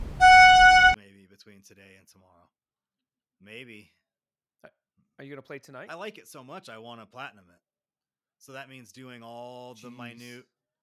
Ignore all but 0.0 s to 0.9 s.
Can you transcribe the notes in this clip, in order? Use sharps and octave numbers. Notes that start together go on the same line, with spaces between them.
F#5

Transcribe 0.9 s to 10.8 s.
maybe between today and tomorrow. Maybe Are you gonna play tonight? I like it so much I want to platinum it. So that means doing all the minute